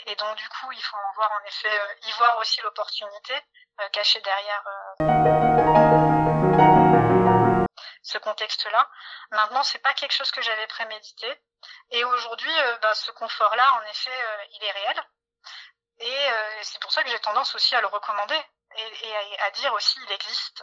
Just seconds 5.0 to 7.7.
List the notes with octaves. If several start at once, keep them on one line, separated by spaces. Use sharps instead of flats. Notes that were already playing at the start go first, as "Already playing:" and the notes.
Already playing: D#3 D#5
A#3 F#5
D#3 D#5
A#3 F#5
D#3 G#5
A#5
A#3 D#5 G#5
D#3
A#3
D#3
F#3 A#3
G#5
D#3 F#5 A#5
F#3 A#3
A#2
F#3 A#3
A#2 F#5 A#5
F#3 A#3